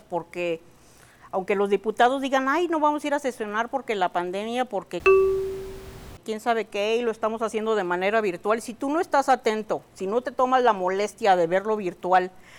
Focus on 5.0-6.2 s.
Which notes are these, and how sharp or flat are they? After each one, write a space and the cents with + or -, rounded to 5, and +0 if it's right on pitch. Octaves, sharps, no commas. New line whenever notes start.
G4 -35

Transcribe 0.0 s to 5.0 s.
porque aunque los diputados digan, ay, no vamos a ir a sesionar porque la pandemia, porque